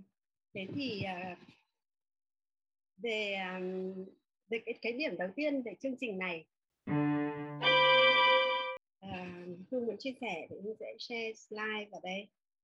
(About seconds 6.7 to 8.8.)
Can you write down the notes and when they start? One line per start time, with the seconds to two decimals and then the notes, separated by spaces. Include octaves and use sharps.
6.88 D3
7.63 C5 B5 D6 G6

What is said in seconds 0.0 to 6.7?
thế thì à, về um, về cái, cái điểm đầu tiên về chương trình này